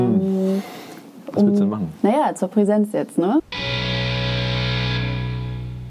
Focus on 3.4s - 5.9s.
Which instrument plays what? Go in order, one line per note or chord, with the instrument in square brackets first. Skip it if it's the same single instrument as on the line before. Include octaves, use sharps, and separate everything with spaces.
[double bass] B1 [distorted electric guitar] C#4 B4